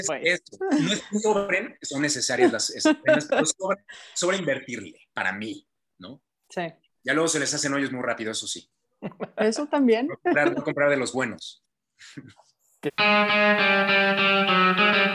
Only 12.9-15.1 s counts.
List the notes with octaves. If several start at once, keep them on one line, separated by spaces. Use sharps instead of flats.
G#3
G#3
G3
G3
G3
F#3
G#3
G3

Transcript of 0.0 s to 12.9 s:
fue. no es que sobren, son necesarias las esas pero sobre, invertirle, para mí, ¿no? Sí. Ya luego se les hacen hoyos muy rápido, eso sí. Eso también. No comprar, no comprar de los buenos. Qué